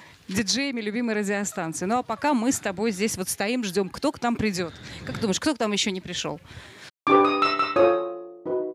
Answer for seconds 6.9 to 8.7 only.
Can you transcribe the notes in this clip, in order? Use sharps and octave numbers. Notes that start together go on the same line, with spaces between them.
D4 G4 B4 D6
D#6
E6
E6
F4 A4 C#5 D#6
D#4 F#4 B4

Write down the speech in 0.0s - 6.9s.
диджеями любимой радиостанции. Ну а пока мы с тобой здесь вот стоим, ждем, кто к нам придет. Как думаешь, кто к нам еще не пришел?